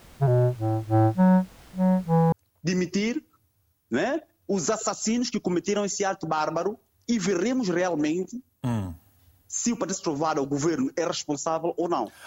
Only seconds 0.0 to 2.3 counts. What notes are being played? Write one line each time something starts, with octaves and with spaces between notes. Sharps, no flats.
C#3
B2
A2
A2
F#3
F#3
E3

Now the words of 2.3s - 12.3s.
demitir, né? Os assassinos que cometeram esse ato bárbaro e veremos realmente hum. se o Partido Trovado, o governo, é responsável ou não.